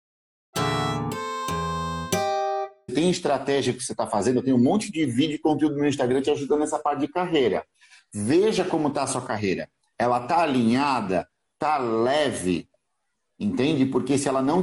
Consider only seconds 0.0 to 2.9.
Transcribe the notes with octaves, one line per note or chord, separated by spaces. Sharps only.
E2 A#2 D3 F#4 E5
A4 C5
E2
G4 D#5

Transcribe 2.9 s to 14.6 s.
tem estratégia que você está fazendo? Eu tenho um monte de vídeo e conteúdo no Instagram te ajudando nessa parte de carreira. Veja como está a sua carreira. Ela está alinhada? Está leve? Entende? Porque se ela não